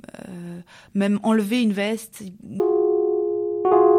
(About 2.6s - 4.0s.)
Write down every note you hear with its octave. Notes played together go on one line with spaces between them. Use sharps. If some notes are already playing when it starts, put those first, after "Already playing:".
Already playing: F4 F#4 G#4
F#4
F4 G#4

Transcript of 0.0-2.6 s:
euh, même enlever une veste.